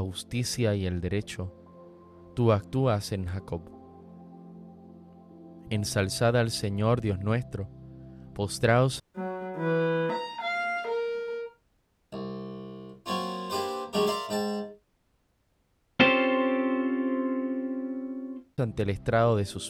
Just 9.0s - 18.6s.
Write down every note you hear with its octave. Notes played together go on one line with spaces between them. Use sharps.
F#3
E3
A#5
F5
A#4
C2
F#3 A#3 C4 C#4 F4
A#3 D4 G4 B4 C5
D3 F#3 G#3 A3 G4 A#4
A#4 D5 E5 F5 C6
G#2 G5 A5
C4 C#4 F4 G4 A4 C5